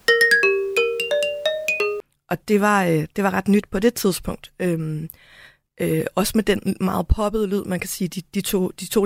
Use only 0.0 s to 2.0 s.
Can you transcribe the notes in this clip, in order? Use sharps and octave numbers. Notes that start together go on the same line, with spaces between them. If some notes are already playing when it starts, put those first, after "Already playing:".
A#4 A#6
A#6
G#6
G4
A#4 D#7
F7
D5
F7
D#5
D#7
G#4